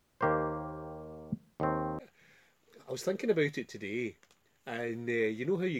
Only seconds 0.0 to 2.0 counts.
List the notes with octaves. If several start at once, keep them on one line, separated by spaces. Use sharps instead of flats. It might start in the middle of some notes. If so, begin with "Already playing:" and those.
D#2 D#3 A#3 G4 C5
D#2 D#3 C4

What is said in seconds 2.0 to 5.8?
I was thinking about it today, And uh, you know how you